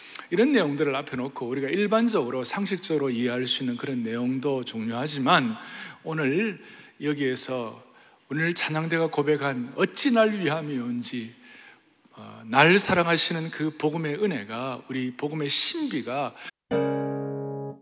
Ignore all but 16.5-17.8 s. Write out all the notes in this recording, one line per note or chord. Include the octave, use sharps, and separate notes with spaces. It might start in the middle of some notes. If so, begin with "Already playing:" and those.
C#3 G#3 A#4 C5 D5 F#5